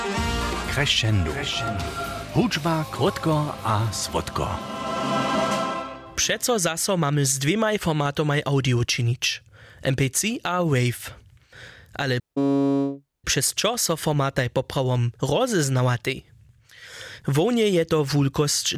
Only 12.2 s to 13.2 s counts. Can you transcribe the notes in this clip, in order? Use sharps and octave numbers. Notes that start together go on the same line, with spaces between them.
C#3